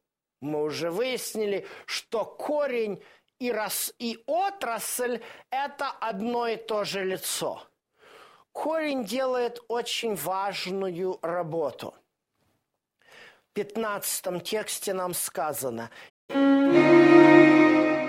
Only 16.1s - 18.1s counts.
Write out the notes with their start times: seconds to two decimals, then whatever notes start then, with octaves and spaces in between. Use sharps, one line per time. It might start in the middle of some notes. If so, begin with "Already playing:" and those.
16.30 C#4
16.69 D3 C4 D#4 F4